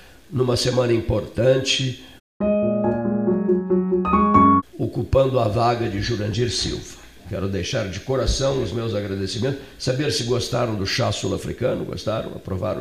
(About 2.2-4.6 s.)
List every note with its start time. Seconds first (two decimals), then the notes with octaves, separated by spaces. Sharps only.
2.40 G#3 D#5
2.62 A#2
2.84 A#2 G#5
3.05 G#3
3.27 F#3
3.48 F#3
3.70 F#3
3.92 F#3
4.05 D#6
4.13 G#3 C#6
4.34 F#2 C#6